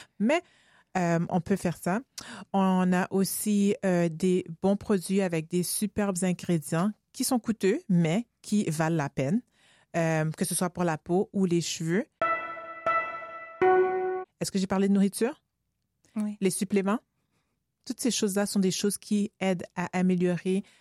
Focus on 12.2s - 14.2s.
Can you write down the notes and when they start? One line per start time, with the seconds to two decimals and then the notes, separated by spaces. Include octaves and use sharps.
12.22 E5
12.86 E5
13.62 F#4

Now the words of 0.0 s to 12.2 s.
mais euh, on peut faire ça. On a aussi euh, des bons produits avec des superbes ingrédients qui sont coûteux, mais qui valent la peine, euh, que ce soit pour la peau ou les cheveux.